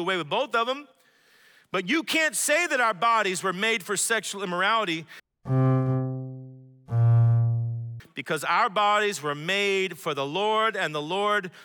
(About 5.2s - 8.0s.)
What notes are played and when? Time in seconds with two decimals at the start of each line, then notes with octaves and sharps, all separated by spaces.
5.48 C3
6.89 A#2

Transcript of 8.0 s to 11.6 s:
because our bodies were made for the Lord and the Lord